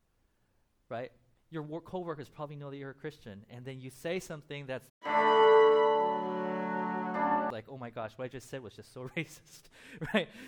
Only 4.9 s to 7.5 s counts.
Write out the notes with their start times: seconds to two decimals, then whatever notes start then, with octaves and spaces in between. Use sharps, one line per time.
5.05 D3 A3 D4 B5
6.00 F#3
7.14 C#3 D4